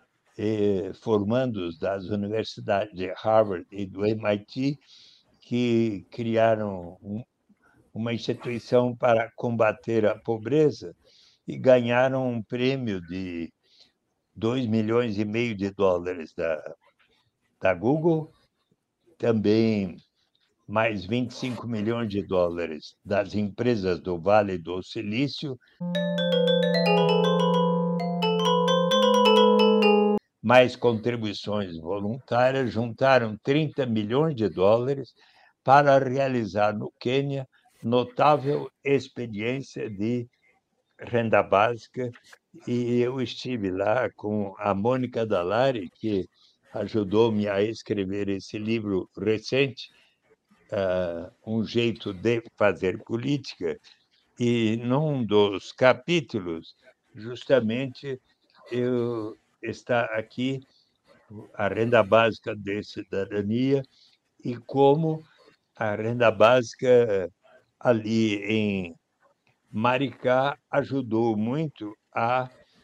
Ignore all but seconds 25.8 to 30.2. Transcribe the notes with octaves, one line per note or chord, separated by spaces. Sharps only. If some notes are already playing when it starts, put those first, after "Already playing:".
Already playing: F3
D5
C5
B4
C5
D5
E5
G#4 G#5
B4 B5
E3
F3 A4 A5
C5 C6
B4 B5
B4 B5
F3 F5
A4 A5
C6
B4 B5
C5 C6
G#3 C5 C6
B4 B5
B4 B5
A4 A5
B4 B5
A4 A5
G#4 G#5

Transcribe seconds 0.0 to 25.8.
eh, formandos das universidades de Harvard e do MIT, que criaram um, uma instituição para combater a pobreza e ganharam um prêmio de 2 milhões e meio de dólares da, da Google, também mais 25 milhões de dólares das empresas do Vale do Silício,